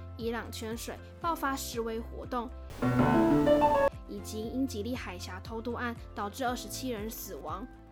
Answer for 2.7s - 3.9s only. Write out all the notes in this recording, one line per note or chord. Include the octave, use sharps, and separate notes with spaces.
B2
D2
E4
D3
D5
A5
C#5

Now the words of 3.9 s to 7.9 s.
以及英吉利海峡偷渡案导致二十七人死亡。